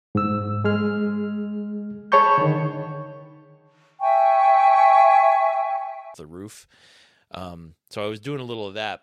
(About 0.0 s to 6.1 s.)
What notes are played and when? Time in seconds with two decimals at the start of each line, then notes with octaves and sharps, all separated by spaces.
0.15 G#2 E6
0.64 G#3 G#4 F6
2.12 G#4 C#5 A5 B5 C#6 G6
2.38 D3 D#3
4.00 E5 G5 G#5 C#6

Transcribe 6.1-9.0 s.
the roof. Um, so I was doing a little of that,